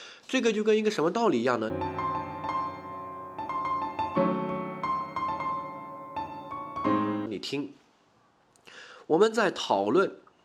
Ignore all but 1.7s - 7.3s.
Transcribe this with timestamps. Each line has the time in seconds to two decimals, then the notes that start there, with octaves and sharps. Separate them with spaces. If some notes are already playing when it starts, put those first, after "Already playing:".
Already playing: F#2 D#3 F#3 C4
1.81 A5
1.98 C6
2.15 A5
2.44 A5
2.49 C6
3.39 A5
3.49 C6
3.65 C6
3.82 A5
3.99 A5
4.15 D#3 F#3 A3 C#4 C#6
4.49 C#6
4.83 C6
5.16 C6
5.28 A5
5.40 C6
6.16 A5
6.51 C#6
6.76 C#6
6.84 A2 G#3 C4 D#4 C6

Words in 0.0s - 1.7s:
这个就跟一个什么道理一样呢？